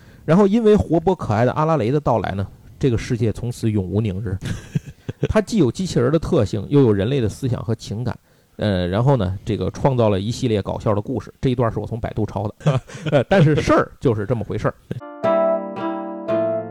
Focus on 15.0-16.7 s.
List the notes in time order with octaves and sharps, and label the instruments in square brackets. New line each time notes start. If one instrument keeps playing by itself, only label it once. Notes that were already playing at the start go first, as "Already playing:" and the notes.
Already playing: [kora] D4 F4
[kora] G3 A#3 E4 [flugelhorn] E5
[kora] G3 A#3 E4
[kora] A2 F3 A#3 F4 [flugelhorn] E5